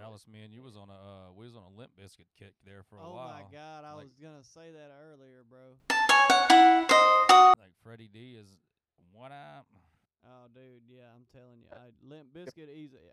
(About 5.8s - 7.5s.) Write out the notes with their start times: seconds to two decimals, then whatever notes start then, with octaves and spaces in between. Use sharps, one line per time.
5.90 A5
6.09 C#5 G#5
6.30 F#5
6.50 E4 F#5
6.89 C5 D#5
7.29 F#4 D#6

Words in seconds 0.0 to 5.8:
Dallas, me and you was on a uh, we was on a Limp Bizkit kick there for a oh while. Oh my god, I Like- was gonna say that earlier, bro.